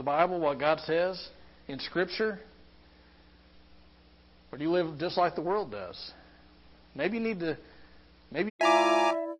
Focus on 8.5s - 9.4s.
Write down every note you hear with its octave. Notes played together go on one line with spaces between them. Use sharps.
A2 E4 F4 D5 E5 G#5 A#5 D6